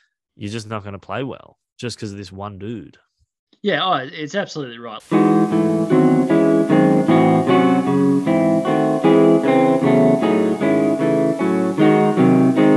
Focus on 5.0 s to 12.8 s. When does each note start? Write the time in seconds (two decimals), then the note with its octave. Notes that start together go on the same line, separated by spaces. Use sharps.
5.12 E3 G#3 D#4 F#4
5.51 G#2 E3 A3
5.90 E2 D#3 F#3 C4 F#4
6.30 E3 G#3 C#4 E4
6.69 F#2 D#3 G#3 C4
7.08 A2 E3 C4 F#4
7.47 C3 F#3 C#4 F#4
7.86 F#2 C#3
8.26 G#2 E3 C4 E4
8.65 D#3 A3 C4 F#4
9.04 E3 G#3 C4 E4 G#4
9.43 C#3 E3 C4
9.82 E2 C#3 F#3 A3
10.21 A2 F#3 A3 D#4 G#4
10.61 G#2 D#3 G#3 C#4 E4
10.99 C#3 E3 A3
11.39 A2 F#3 C#4
11.78 D#3 G#3 D#4 F#4
12.17 C3 D#3 F#3
12.57 D#3 G#3 C4 D#4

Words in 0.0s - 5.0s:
you're just not to play well just because of this one dude. Yeah, oh, it's absolutely right.